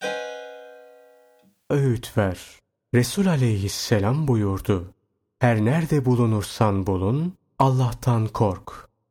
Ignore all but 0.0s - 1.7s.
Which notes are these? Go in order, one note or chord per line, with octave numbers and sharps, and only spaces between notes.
C#4 B4 C5 D#5 F#5 G5